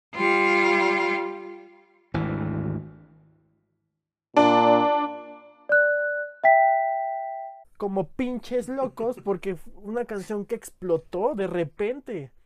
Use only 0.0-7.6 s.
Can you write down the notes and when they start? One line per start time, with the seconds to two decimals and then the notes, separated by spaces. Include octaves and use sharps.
0.15 G3 F4
2.14 G#1 D2 E3
4.36 A#2 D4
5.69 D5 F#6
6.44 E5 G5 B6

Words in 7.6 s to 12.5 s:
como pinches locos porque una canción que explotó de repente.